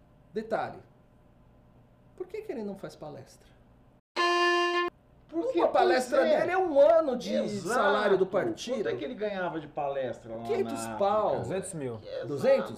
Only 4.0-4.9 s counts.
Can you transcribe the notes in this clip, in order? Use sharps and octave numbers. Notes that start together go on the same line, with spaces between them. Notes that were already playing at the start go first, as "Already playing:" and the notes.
F4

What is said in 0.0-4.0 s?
Detalhe: por que, que ele não faz palestra?